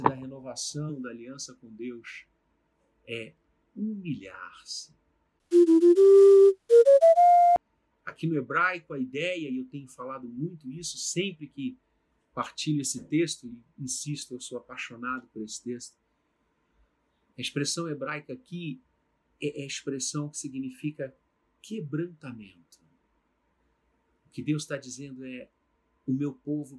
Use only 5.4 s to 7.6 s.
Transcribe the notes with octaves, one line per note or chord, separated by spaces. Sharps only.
F4
E4
F4
G4
A#4
C#5
E5
F5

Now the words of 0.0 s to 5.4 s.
da renovação da aliança com Deus é humilhar-se.